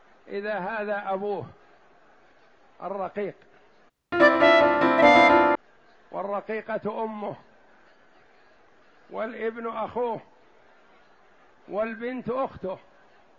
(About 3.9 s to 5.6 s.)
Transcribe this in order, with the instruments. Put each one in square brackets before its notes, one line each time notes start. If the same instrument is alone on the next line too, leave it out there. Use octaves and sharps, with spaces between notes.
[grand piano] F4
[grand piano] C4 E4 [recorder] D5
[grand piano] D4 F4 [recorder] E5
[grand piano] D4 F4
C4 E4
[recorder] E5
[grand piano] B3 D4 [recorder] F5
[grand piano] C4 E4
D4 F4